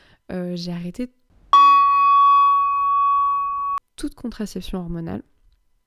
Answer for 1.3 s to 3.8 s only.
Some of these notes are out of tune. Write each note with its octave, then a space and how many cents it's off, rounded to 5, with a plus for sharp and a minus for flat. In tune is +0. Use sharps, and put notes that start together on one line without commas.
C#6 +25